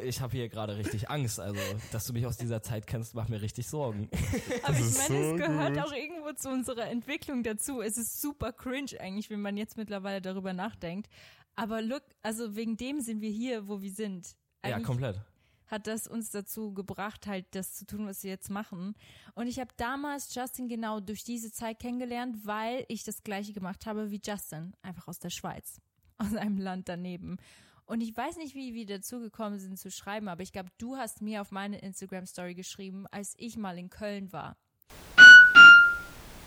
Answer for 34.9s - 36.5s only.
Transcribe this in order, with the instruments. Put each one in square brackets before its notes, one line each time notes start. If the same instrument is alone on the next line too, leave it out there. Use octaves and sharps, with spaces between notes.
[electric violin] F#6
F6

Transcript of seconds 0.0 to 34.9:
Ich habe hier gerade richtig Angst. Also, dass du mich aus dieser Zeit kennst, macht mir richtig Sorgen. Aber ich meine, so es gehört gut. auch irgendwo zu unserer Entwicklung dazu. Es ist super cringe eigentlich, wenn man jetzt mittlerweile darüber nachdenkt. Aber look, also wegen dem sind wir hier, wo wir sind. ja, Eigentlich komplett. Hat das uns dazu gebracht, halt das zu tun, was wir jetzt machen. Und ich habe damals Justin genau durch diese Zeit kennengelernt, weil ich das gleiche gemacht habe wie Justin, einfach aus der Schweiz, aus einem Land daneben. Und ich weiß nicht, wie wir dazu gekommen sind zu schreiben, aber ich glaube, du hast mir auf meine Instagram-Story geschrieben, als ich mal in Köln war.